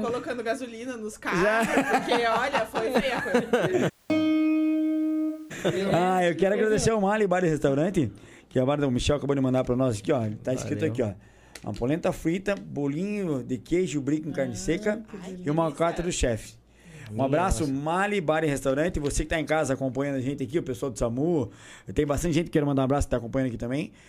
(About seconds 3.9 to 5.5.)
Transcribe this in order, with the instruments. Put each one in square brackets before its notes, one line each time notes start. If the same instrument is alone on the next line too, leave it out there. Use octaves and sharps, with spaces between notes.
[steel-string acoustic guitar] D#4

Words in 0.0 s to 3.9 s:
colocando gasolina nos carros, porque olha, foi feia a coisa.